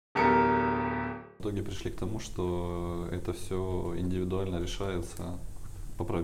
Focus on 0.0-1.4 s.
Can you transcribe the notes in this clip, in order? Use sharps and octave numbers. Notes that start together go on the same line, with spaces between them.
D1 E2 G4 A4 A#4 C#7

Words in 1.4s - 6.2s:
итоге пришли к тому, что это все индивидуально решается. Поправь